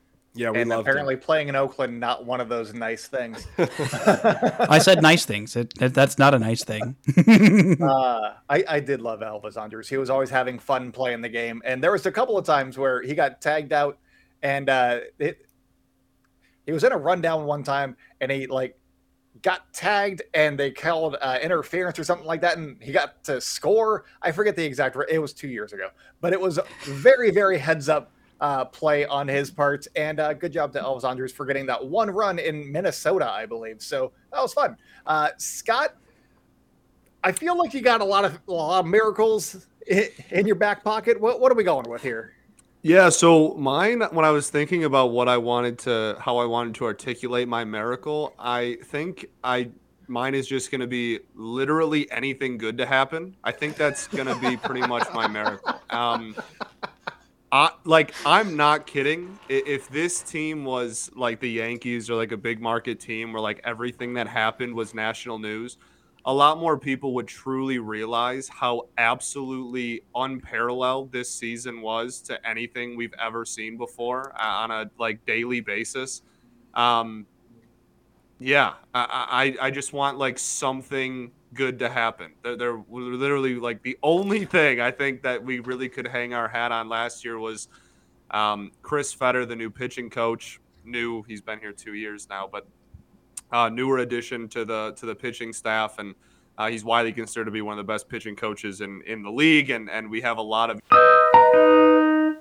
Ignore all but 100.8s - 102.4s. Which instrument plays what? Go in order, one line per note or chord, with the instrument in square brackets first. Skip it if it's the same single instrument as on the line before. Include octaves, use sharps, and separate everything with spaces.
[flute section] B4 D#5 [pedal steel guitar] D#6 E6 G6
[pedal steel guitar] A#5
D#4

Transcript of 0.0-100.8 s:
yeah, we love it. and apparently him. playing in Oakland not one of those nice things. I said nice things. It, it, that's not a nice thing. uh, I, I did love Elvis Andrus. He was always having fun playing the game, and there was a couple of times where he got tagged out, and uh, it, he was in a rundown one time, and he like got tagged, and they called uh, interference or something like that, and he got to score. I forget the exact. It was two years ago, but it was very very heads up uh, play on his part. And uh, good job to Elvis Andrus for getting that one run in Minnesota, I believe. So that was fun. Uh, Scott, I feel like you got a lot of a lot of miracles in, in your back pocket. What what are we going with here? Yeah, so mine when I was thinking about what I wanted to how I wanted to articulate my miracle, I think I mine is just going to be literally anything good to happen. I think that's going to be pretty much my miracle. Um, I, like I'm not kidding. If this team was like the Yankees or like a big market team where like everything that happened was national news, a lot more people would truly realize how absolutely unparalleled this season was to anything we've ever seen before uh, on a like daily basis. Um, yeah, I, I I just want like something good to happen. They're, they're literally like the only thing I think that we really could hang our hat on last year was um, Chris Fetter, the new pitching coach. New, he's been here two years now, but uh, newer addition to the to the pitching staff, and uh, he's widely considered to be one of the best pitching coaches in, in the league. And and we have a lot of